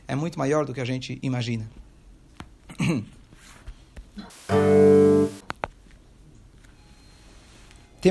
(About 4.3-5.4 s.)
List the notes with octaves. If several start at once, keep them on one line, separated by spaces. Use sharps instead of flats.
G2 D3 A3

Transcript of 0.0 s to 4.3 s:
é muito maior do que a gente imagina.